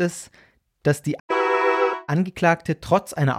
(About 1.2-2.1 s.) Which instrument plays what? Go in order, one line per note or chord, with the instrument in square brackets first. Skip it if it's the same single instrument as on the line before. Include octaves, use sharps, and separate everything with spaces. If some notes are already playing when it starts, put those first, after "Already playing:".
[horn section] E4 F#4 A#5 [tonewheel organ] G4 B4 E6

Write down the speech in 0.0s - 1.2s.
es, dass die